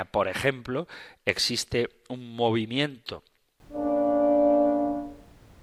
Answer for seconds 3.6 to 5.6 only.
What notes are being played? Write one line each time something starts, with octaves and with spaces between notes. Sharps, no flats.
C#3 A#3 D4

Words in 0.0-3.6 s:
Por ejemplo, existe un movimiento